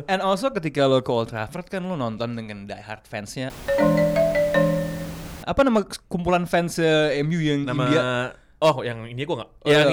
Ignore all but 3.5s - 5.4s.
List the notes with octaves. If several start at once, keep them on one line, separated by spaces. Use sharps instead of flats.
C#5
E3 G#3 D4 D5
D5
E5
D5
E3 G#3 D4 C#5